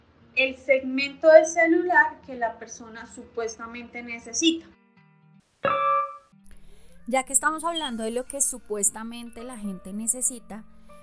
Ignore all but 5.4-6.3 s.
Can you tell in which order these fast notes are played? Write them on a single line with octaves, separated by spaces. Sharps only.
C#5 E6 D6